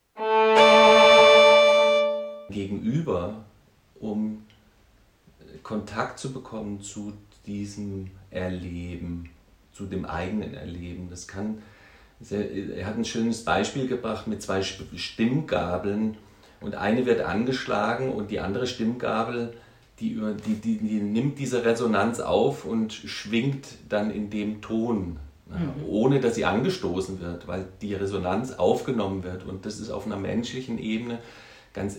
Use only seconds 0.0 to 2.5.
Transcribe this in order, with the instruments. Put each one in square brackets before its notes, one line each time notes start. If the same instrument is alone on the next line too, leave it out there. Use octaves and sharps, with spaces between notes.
[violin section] A3
[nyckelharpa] D5